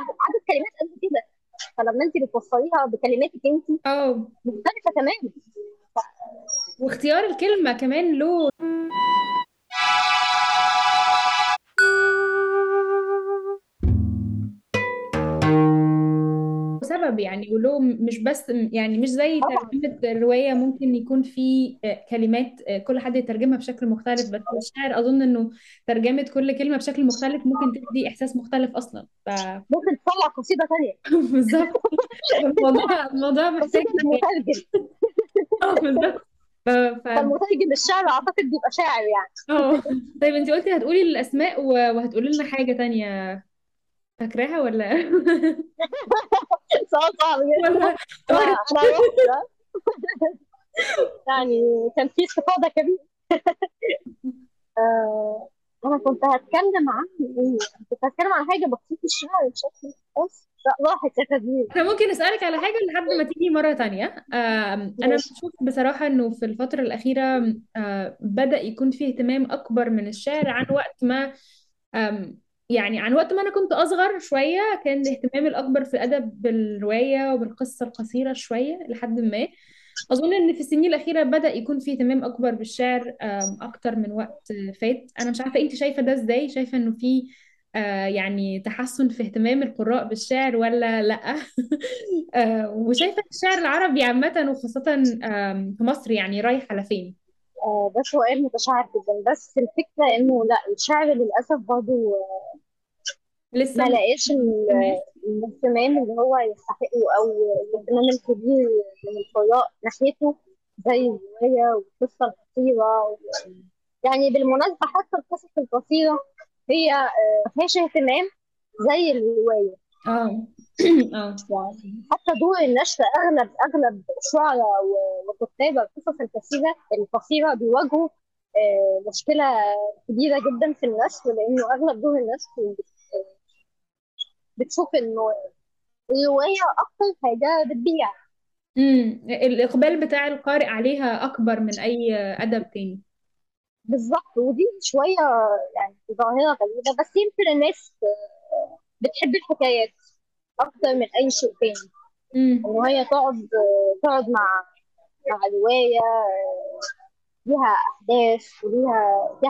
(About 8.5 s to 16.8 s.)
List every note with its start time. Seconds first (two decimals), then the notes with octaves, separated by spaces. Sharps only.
8.61 E4
8.93 B5
9.69 F#5 G#5 B5 D6 E6
11.78 G4 F#6
13.83 E2 G#2
14.74 B4
15.13 D#2
15.42 D#3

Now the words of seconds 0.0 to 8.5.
عدد كلمات قد كده. فلما انت بتوصليها بكلماتك انت آه. مختلفة تماما. واختيار الكلمة كمان له